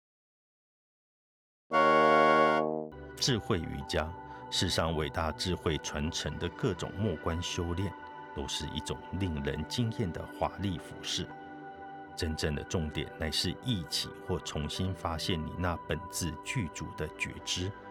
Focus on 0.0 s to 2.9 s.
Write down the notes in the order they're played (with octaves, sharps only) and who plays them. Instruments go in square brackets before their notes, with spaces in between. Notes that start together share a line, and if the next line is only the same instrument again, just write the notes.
[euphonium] D#2 [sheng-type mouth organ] A#4 F5 F#5 [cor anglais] C#5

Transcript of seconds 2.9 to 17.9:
智慧瑜伽，世上伟大智慧传承的各种末观修炼，都是一种令人惊艳的华丽服饰。真正的重点乃是忆起或重新发现你那本自具足的觉知，